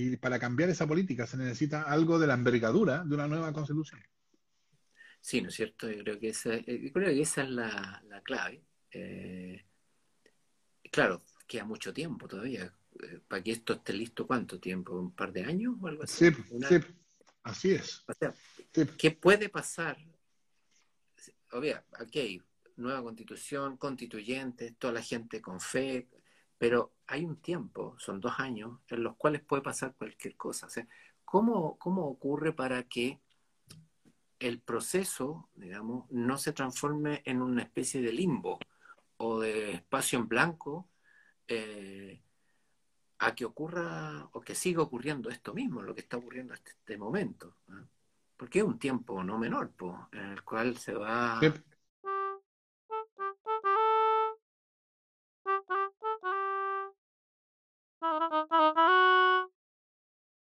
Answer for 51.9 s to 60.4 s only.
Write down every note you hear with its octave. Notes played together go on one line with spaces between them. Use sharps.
G4
A4
G4
A4
G4
A4
G4
F#4
G4
A4
F#4
G4
E4
D#4
E4
D#4
E4
D#4
E4
F#4